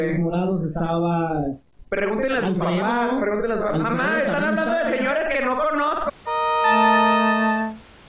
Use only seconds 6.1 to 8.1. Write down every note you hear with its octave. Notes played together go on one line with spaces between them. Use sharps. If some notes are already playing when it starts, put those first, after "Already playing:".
A#4 D#5
A3 A5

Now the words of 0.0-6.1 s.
Pelos morados estaba Pregúntenle a sus papás, pregúntenle a sus papás. Mamá, están también hablando de señores que no conozco.